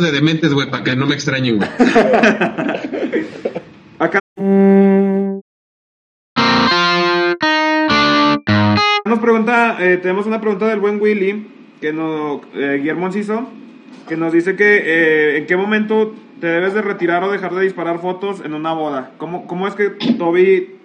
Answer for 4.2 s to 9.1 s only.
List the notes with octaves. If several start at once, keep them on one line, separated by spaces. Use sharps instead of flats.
G3
A#3 C4
F4 C5
D#4
A3 D4
G#2
G#4